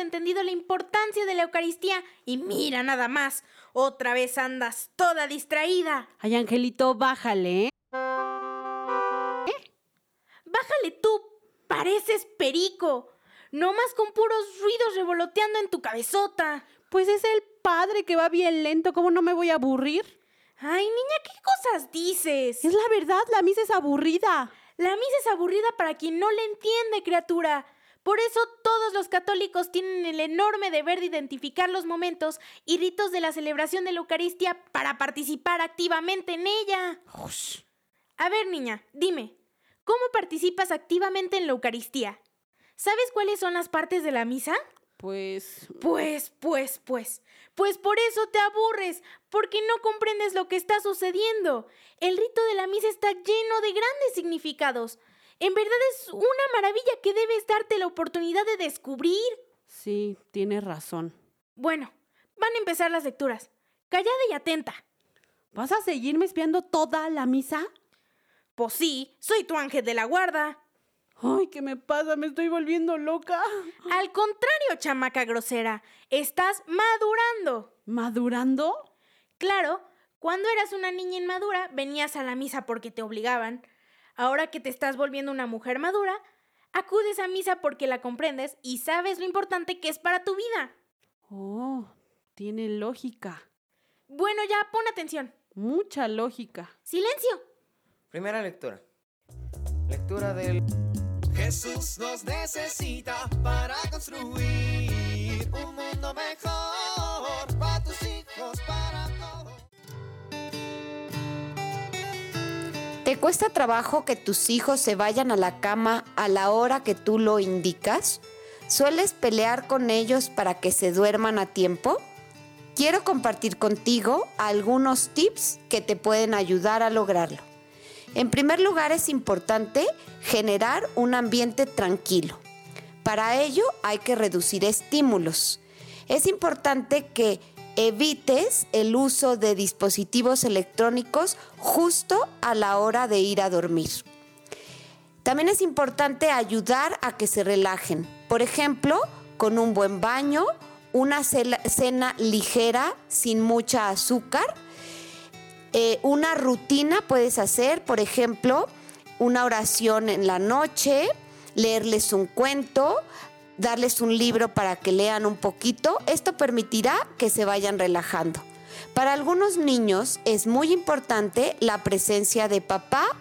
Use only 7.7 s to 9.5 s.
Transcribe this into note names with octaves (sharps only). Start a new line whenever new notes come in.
C4 C5
G4
C4
G4
G4 B4
C4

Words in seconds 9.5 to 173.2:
¿eh? Bájale tú. Pareces perico. No más con puros ruidos revoloteando en tu cabezota. Pues es el padre que va bien lento, ¿cómo no me voy a aburrir? Ay, niña, ¿qué cosas dices? Es la verdad, la misa es aburrida. La misa es aburrida para quien no le entiende, criatura. Por eso todos los católicos tienen el enorme deber de identificar los momentos y ritos de la celebración de la Eucaristía para participar activamente en ella. A ver, niña, dime, ¿cómo participas activamente en la Eucaristía? ¿Sabes cuáles son las partes de la misa? Pues... Pues, pues, pues. Pues por eso te aburres, porque no comprendes lo que está sucediendo. El rito de la misa está lleno de grandes significados. En verdad es una maravilla que debes darte la oportunidad de descubrir. Sí, tienes razón. Bueno, van a empezar las lecturas. Callada y atenta. ¿Vas a seguirme espiando toda la misa? Pues sí, soy tu ángel de la guarda. Ay, ¿qué me pasa? Me estoy volviendo loca. Al contrario, chamaca grosera, estás madurando. ¿Madurando? Claro, cuando eras una niña inmadura, venías a la misa porque te obligaban. Ahora que te estás volviendo una mujer madura, acudes a misa porque la comprendes y sabes lo importante que es para tu vida. Oh, tiene lógica. Bueno, ya pon atención. Mucha lógica. Silencio. Primera lectura. Lectura del... Jesús nos necesita para construir un mundo mejor para tus hijos, para todos. ¿Te cuesta trabajo que tus hijos se vayan a la cama a la hora que tú lo indicas? ¿Sueles pelear con ellos para que se duerman a tiempo? Quiero compartir contigo algunos tips que te pueden ayudar a lograrlo. En primer lugar es importante generar un ambiente tranquilo. Para ello hay que reducir estímulos. Es importante que evites el uso de dispositivos electrónicos justo a la hora de ir a dormir. También es importante ayudar a que se relajen. Por ejemplo, con un buen baño, una cena ligera sin mucha azúcar. Eh, una rutina puedes hacer, por ejemplo, una oración en la noche, leerles un cuento, darles un libro para que lean un poquito. Esto permitirá que se vayan relajando. Para algunos niños es muy importante la presencia de papá